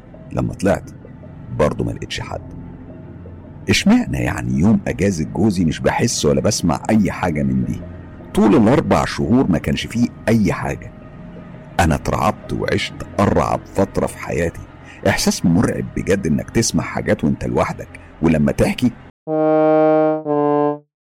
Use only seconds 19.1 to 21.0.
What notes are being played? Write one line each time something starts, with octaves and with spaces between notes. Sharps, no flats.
D#3
D3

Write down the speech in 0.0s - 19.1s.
لما طلعت برضه ما لقيتش حد. اشمعنى يعني يوم أجازة جوزي مش بحس ولا بسمع أي حاجة من دي؟ طول الأربع شهور ما كانش فيه أي حاجة. أنا اترعبت وعشت أرعب فترة في حياتي. إحساس مرعب بجد إنك تسمع حاجات وأنت لوحدك ولما تحكي